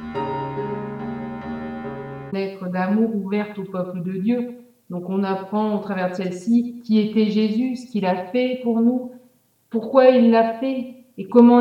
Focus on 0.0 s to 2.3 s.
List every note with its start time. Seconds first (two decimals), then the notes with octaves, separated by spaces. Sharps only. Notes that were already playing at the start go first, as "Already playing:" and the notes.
Already playing: D#2
0.14 C#3 A#5
0.57 G#3
0.99 D#2
1.41 D#2
1.84 C#3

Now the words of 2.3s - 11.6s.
lettre d'amour ouverte au peuple de Dieu. Donc on apprend au travers de celle-ci qui était Jésus, ce qu'il a fait pour nous, pourquoi il l'a fait et comment